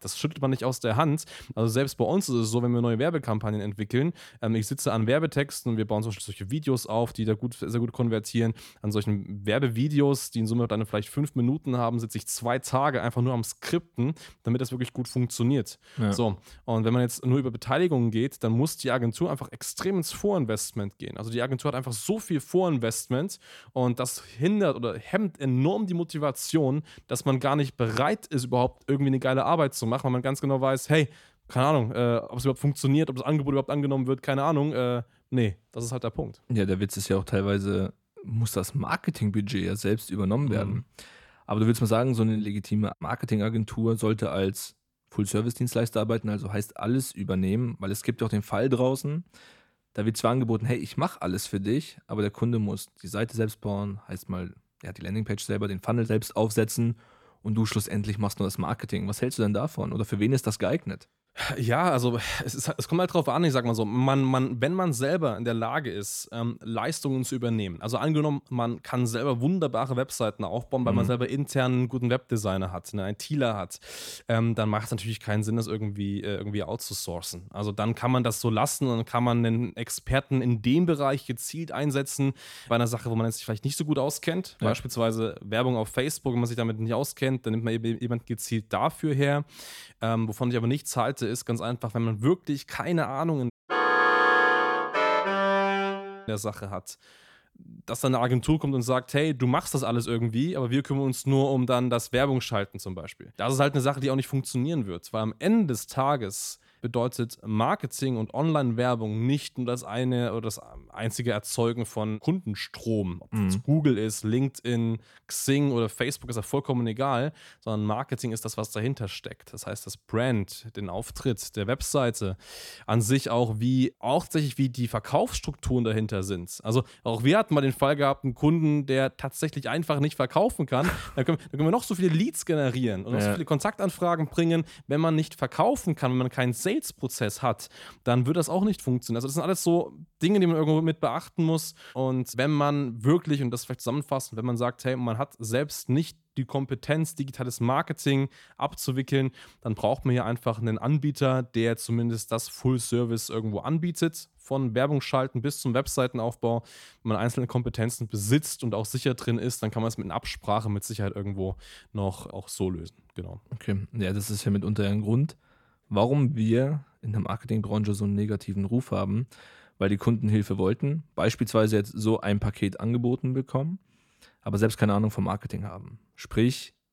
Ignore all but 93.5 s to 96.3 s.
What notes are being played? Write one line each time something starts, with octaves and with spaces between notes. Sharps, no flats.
D#3 A3 B3 F4 G#4 C#5
F3 G3 D4 A4 C5 D#5
G3